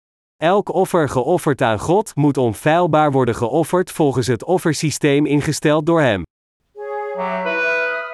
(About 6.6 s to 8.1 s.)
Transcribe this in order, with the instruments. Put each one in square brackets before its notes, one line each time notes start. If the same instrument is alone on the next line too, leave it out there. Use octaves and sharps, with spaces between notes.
[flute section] G#4 C#5
[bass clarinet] F#3 [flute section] G4 E5
[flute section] E4 [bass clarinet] B4
[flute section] E5 D#6 F6